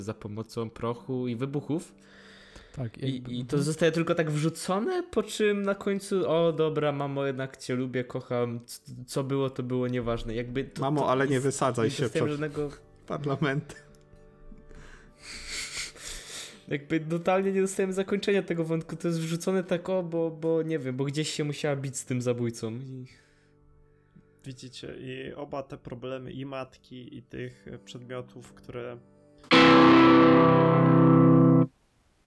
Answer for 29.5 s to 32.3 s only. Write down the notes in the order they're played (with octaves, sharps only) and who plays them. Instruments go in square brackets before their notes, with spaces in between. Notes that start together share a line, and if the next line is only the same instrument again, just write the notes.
[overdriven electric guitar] C3 E3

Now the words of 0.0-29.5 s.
za pomocą prochu i wybuchów. Tak, jakby- I, I to zostaje tylko tak wrzucone, po czym na końcu, o dobra, mamo, jednak cię lubię, kocham, co było, to było nieważne. Jakby to, Mamo, to ale nie wysadzaj nie się dostajemy przed żadnego, parlamentem. jakby totalnie nie dostajemy zakończenia tego wątku, to jest wrzucone tak o, bo, bo nie wiem, bo gdzieś się musiała bić z tym zabójcą. I... Widzicie, i oba te problemy i matki, i tych przedmiotów, które,